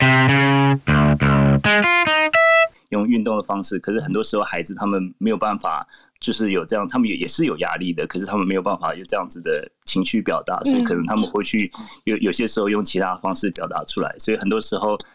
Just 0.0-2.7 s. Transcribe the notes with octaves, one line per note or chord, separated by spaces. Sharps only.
C3
C#3
D2
C#2
G#3
F4
D#4
E5